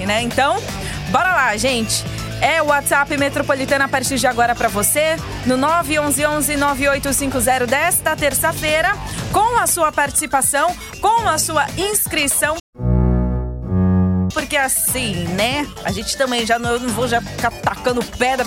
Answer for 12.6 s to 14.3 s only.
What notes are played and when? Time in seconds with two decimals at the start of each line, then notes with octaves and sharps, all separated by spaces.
12.79 B1 B2
13.65 F#2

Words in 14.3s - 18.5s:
porque assim, né? A gente também já não, eu não vou já ficar tacando pedra